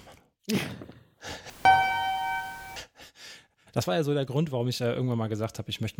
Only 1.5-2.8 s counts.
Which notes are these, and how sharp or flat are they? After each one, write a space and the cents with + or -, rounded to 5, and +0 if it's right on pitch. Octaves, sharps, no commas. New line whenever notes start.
G5 -45 A#5 -15